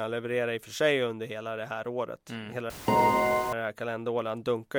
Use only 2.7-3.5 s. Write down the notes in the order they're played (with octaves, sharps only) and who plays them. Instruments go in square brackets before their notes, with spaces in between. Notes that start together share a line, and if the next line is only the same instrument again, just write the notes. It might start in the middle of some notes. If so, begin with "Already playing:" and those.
[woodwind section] B2 F#5 C6 [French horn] D#5 [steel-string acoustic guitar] A#5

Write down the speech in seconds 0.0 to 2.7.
han levererar i och för sig under hela det här året. Mm. Hela